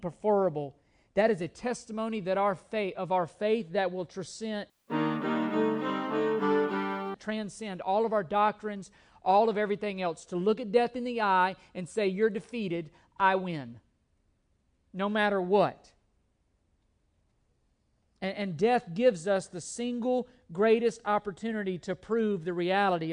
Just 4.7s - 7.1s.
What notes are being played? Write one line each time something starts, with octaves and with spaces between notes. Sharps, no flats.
D#3 A#3 D4 D#4
D#3 G3 A#3 D4 D#4
D3 A3 D#4
G3 C4 D#4
D3 A3 D#4
D3 G3 D4 A4
G3 D4 G4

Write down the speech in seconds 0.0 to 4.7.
preferable, that is a testimony that our faith, of our faith that will transcend,